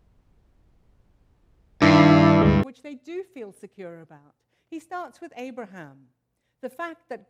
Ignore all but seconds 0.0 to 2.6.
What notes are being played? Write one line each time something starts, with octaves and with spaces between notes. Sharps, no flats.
G2 D#3 D4 E4 C7
D2 G#3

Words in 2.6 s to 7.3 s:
which they do feel secure about. He starts with Abraham. The fact that